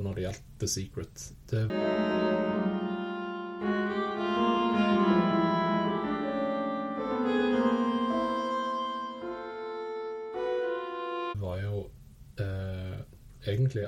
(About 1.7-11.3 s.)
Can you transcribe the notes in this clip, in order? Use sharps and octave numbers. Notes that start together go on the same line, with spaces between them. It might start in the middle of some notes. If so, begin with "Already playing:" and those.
Already playing: F#3 G#3 D#4
A3
G#3
F#3
F#3
G3 F4
G#3 F#4
G#3 G4
A3 F4
A#3
A#3
G#3 F4
G3
E4
F3
E3
E3
G#3
A3 G4
D4
C#4
C4 A4
B3
B3 G#4
B3
A#3 C5
E4
F4 A4
F#4 B4
F4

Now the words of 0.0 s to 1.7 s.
når det gjaldt The Secret, det